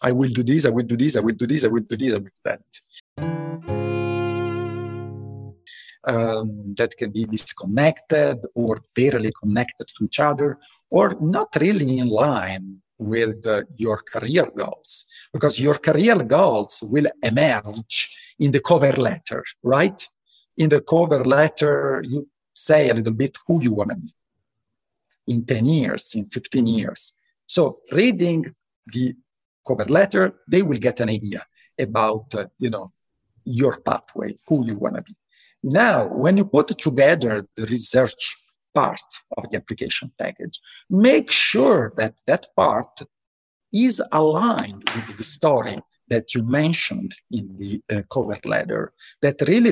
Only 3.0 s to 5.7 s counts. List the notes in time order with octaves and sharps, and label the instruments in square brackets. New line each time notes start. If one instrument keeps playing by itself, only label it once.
[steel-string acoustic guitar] D3 E3
[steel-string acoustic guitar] G#2 C#3 [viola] F4